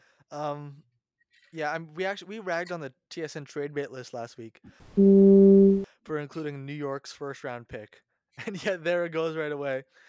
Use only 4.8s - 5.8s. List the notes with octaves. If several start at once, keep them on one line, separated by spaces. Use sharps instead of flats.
G3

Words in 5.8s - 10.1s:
for including New York's first round pick, and yet there it goes right away.